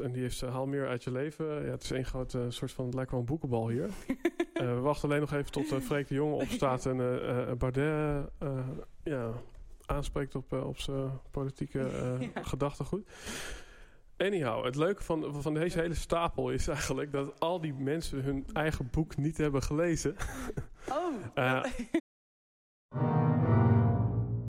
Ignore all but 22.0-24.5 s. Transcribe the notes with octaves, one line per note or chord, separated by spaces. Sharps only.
G#2 B2 D3 D#3 A#3
G#1 F#2 A2 C3 E3 A#3
A#1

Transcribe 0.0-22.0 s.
En die heeft Haal meer uit je leven. Ja, het is één grote soort van... Het lijkt wel een boekenbal hier. We wachten alleen nog even tot Freek de Jonge opstaat. En eh, ja, aanspreekt op, op zijn politieke Ja. gedachtegoed. Anyhow, het leuke van, van deze hele stapel is eigenlijk... dat al die mensen hun eigen boek niet hebben gelezen. Oh.